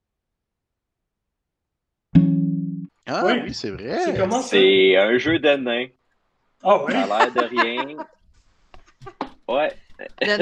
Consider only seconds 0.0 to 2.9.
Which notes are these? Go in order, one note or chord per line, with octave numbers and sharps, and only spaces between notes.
E3 F#3 C#4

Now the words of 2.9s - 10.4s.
Ah oui, c'est vrai. C'est comment ça? C'est un jeu de nain. Ah oui? Ça a l'air de rien. Ouais. De